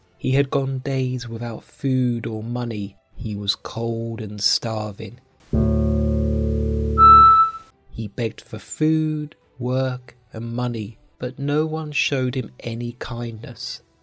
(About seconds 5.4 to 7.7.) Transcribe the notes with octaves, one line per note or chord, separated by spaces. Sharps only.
D2 A2
E6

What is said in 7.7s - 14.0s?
He begged for food, work, and money, but no one showed him any kindness.